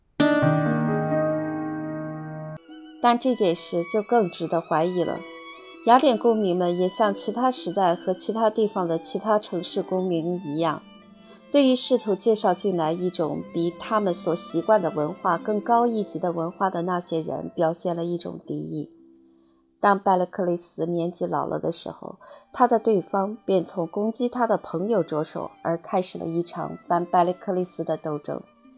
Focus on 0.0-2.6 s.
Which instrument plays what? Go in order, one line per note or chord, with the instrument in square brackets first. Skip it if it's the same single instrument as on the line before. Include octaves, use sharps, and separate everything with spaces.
[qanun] D4 [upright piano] D#4
[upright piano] D#3
A#3
G#4
D#4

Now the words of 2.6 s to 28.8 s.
但这件事就更值得怀疑了。雅典公民们也像其他时代和其他地方的其他城市公民一样。对于试图介绍进来一种比他们所习惯的文化更高一级的文化的那些人，表现了一种敌意。当拜勒克利斯年纪老了的时候，他的对方便从攻击他的朋友着手，而开始了一场反拜勒克利斯的斗争。